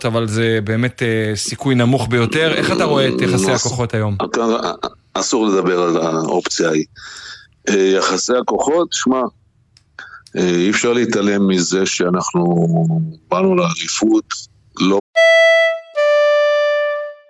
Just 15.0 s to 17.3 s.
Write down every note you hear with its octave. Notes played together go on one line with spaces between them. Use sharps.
E5
D5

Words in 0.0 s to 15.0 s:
אבל זה באמת אה, סיכוי נמוך ביותר. איך אתה רואה את יחסי הכוחות היום? כאן אסור לדבר על האופציה ההיא. אה, יחסי הכוחות, שמע, אה, אי אפשר להתעלם מזה שאנחנו באנו לאליפות, לא